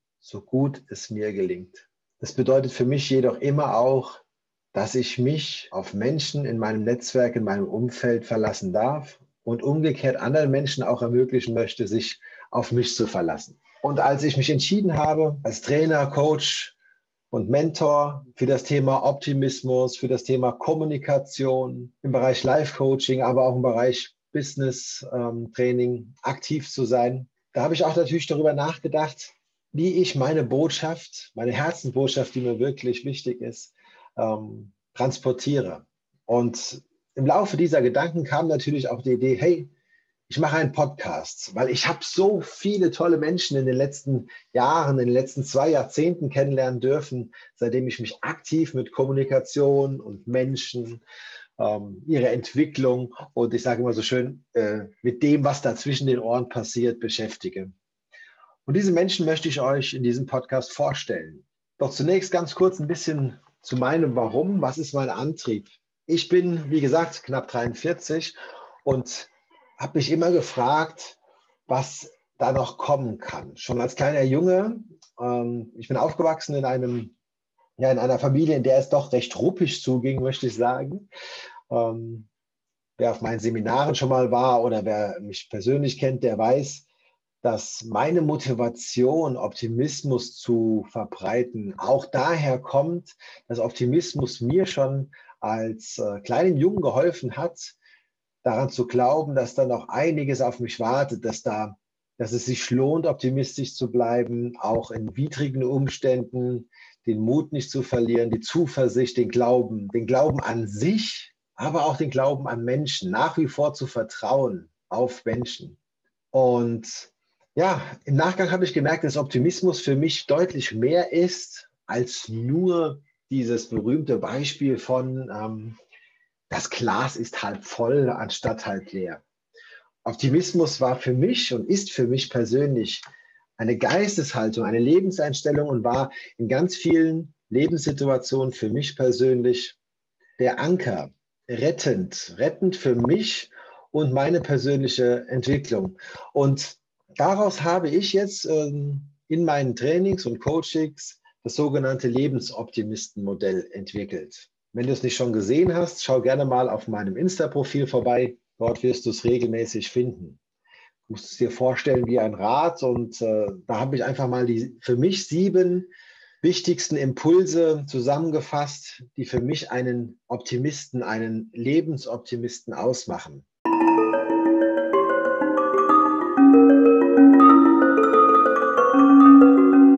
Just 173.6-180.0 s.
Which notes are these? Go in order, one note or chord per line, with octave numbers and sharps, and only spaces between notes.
E4 B5
A#5
E4 A5
A#5
A4
C#5
E4
E4
C#5
C#5
G4 C6
C5
C5
D#4
C5 D6
G4 D6
D#4 D#6
D#4
F4
C#4
A#4
C#5
A#4
F4
C#4
F4
D#6
E4 E6
E4
C5
A4
E6
A4 D#6
A4
D#6
C5
D6
C5
B4 C#6
C#4
D6
C#4
D#6
C#4
B4
F#4
C#4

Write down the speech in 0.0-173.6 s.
so gut es mir gelingt. Das bedeutet für mich jedoch immer auch, dass ich mich auf Menschen in meinem Netzwerk, in meinem Umfeld verlassen darf und umgekehrt anderen Menschen auch ermöglichen möchte, sich auf mich zu verlassen. Und als ich mich entschieden habe, als Trainer, Coach und Mentor für das Thema Optimismus, für das Thema Kommunikation im Bereich Life-Coaching, aber auch im Bereich Business-Training ähm, aktiv zu sein, da habe ich auch natürlich darüber nachgedacht, wie ich meine Botschaft, meine Herzenbotschaft, die mir wirklich wichtig ist, ähm, transportiere. Und im Laufe dieser Gedanken kam natürlich auch die Idee, hey, ich mache einen Podcast, weil ich habe so viele tolle Menschen in den letzten Jahren, in den letzten zwei Jahrzehnten kennenlernen dürfen, seitdem ich mich aktiv mit Kommunikation und Menschen, ähm, ihre Entwicklung und ich sage immer so schön, äh, mit dem, was da zwischen den Ohren passiert, beschäftige. Und diese Menschen möchte ich euch in diesem Podcast vorstellen. Doch zunächst ganz kurz ein bisschen zu meinem Warum. Was ist mein Antrieb? Ich bin, wie gesagt, knapp 43 und habe mich immer gefragt, was da noch kommen kann. Schon als kleiner Junge, ähm, ich bin aufgewachsen in einem, ja, in einer Familie, in der es doch recht ruppig zuging, möchte ich sagen. Ähm, wer auf meinen Seminaren schon mal war oder wer mich persönlich kennt, der weiß, dass meine Motivation, Optimismus zu verbreiten, auch daher kommt, dass Optimismus mir schon als äh, kleinen Jungen geholfen hat, daran zu glauben, dass da noch einiges auf mich wartet, dass da, dass es sich lohnt, optimistisch zu bleiben, auch in widrigen Umständen, den Mut nicht zu verlieren, die Zuversicht, den Glauben, den Glauben an sich, aber auch den Glauben an Menschen, nach wie vor zu vertrauen auf Menschen. Und ja, im Nachgang habe ich gemerkt, dass Optimismus für mich deutlich mehr ist als nur dieses berühmte Beispiel von, ähm, das Glas ist halb voll anstatt halb leer. Optimismus war für mich und ist für mich persönlich eine Geisteshaltung, eine Lebenseinstellung und war in ganz vielen Lebenssituationen für mich persönlich der Anker, rettend, rettend für mich und meine persönliche Entwicklung. Und daraus habe ich jetzt ähm, in meinen Trainings und Coachings das sogenannte Lebensoptimisten-Modell entwickelt. Wenn du es nicht schon gesehen hast, schau gerne mal auf meinem Insta-Profil vorbei. Dort wirst du es regelmäßig finden. Du musst es dir vorstellen wie ein Rad und äh, da habe ich einfach mal die für mich sieben wichtigsten Impulse zusammengefasst, die für mich einen Optimisten, einen Lebensoptimisten ausmachen.